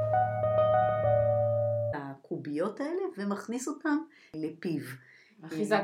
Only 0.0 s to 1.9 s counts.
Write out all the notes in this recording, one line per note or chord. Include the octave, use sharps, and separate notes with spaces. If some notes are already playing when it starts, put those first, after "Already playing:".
Already playing: A2 D#5
F#5
D#5
D#5
F#5
D#5
A2 D5